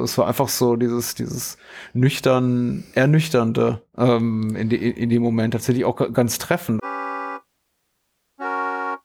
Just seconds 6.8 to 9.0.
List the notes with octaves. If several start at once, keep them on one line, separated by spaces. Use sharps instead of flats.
C#4 G4 B4
C#4 F#4 A#4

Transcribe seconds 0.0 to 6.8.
Es war einfach so dieses, dieses nüchtern, ernüchternde ähm, in, die, in dem Moment tatsächlich auch ganz treffend.